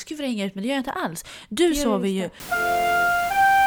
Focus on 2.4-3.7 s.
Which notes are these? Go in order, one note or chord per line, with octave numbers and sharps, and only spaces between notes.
C3 F3 A3 F5
G5